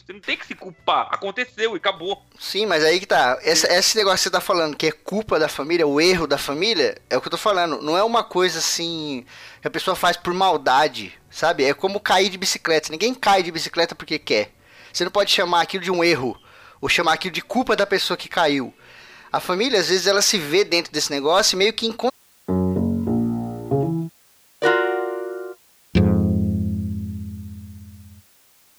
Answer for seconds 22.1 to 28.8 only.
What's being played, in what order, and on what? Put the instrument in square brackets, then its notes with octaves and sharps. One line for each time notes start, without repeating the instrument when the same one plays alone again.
[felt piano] F#2
F#1
A#1
C#3
E3
[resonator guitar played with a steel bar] F4 F#4 A#4 D5
[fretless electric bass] F2 G#2